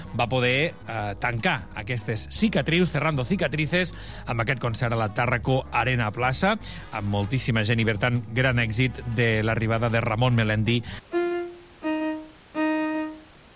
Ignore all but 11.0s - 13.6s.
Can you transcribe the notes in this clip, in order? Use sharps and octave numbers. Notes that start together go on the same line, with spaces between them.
F4
D#4
D#4